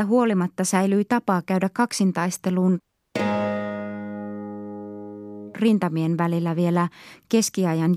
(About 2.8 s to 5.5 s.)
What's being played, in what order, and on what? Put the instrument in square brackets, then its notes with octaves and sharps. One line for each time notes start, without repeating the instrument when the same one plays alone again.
[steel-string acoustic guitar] G#2 G#3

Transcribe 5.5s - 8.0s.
rintamien välillä vielä keskiajan